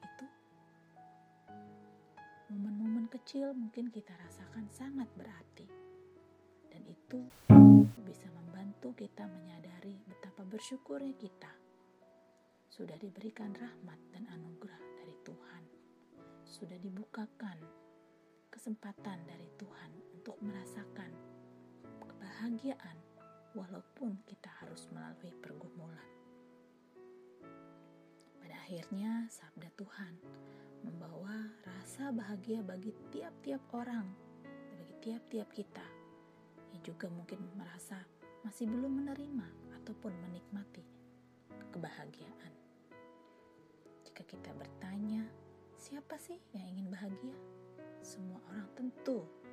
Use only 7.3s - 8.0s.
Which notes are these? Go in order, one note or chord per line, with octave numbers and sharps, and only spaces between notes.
A#2 G#3 C#4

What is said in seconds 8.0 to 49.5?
bisa membantu kita menyadari betapa bersyukurnya kita sudah diberikan rahmat dan anugerah dari Tuhan. Sudah dibukakan kesempatan dari Tuhan untuk merasakan kebahagiaan walaupun kita harus melalui pergumulan. Pada akhirnya, sabda Tuhan membawa rasa bahagia bagi tiap-tiap orang, bagi tiap-tiap kita yang juga mungkin merasa masih belum menerima ataupun menikmati kebahagiaan. Jika kita bertanya, siapa sih yang ingin bahagia? Semua orang tentu